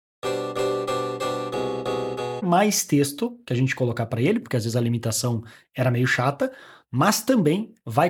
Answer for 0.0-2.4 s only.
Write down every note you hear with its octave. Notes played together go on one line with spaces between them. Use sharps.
B2 G3 D4 G4 C5
B2 G3 D4 G4 C5
B2 G3 D4 G4 C5
B2 G3 D4 G4 C5
C2 B2 G#3
C2 B2 G#3
B2 G#3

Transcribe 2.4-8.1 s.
mais texto que a gente colocar para ele, porque às vezes a limitação era meio chata, mas também vai